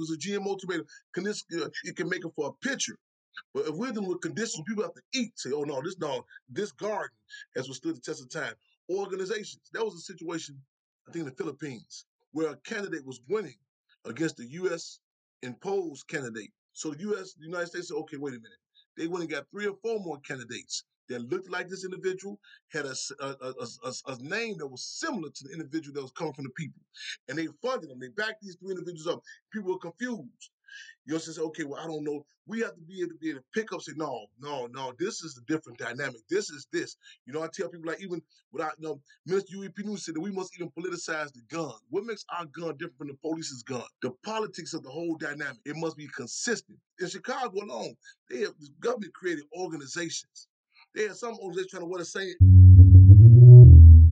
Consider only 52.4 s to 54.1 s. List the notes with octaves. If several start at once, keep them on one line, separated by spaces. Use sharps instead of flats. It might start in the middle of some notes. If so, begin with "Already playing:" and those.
Already playing: F#2
E2
F#2
F#2
G#2
A#2
B2
E2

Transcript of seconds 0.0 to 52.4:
Is it GMO tomato? Can this? Uh, it can make it for a picture. But if we're dealing with conditions, people have to eat. Say, oh no, this dog, this garden has withstood the test of time. Organizations. That was a situation, I think, in the Philippines where a candidate was winning against the U.S. imposed candidate. So the U.S., the United States said, okay, wait a minute. They went and got three or four more candidates that looked like this individual, had a, a, a, a, name that was similar to the individual that was coming from the people. And they funded them. They backed these three individuals up. People were confused. You know, say, okay, well, I don't know. We have to be able to be able to pick up, say, no, no, no, this is a different dynamic. This is this. You know, I tell people like even without you know, Minister Huey P. Newton said that we must even politicize the gun. What makes our gun different from the police's gun? The politics of the whole dynamic. It must be consistent. In Chicago alone, they have government created organizations. They had some organizations trying to wear the same.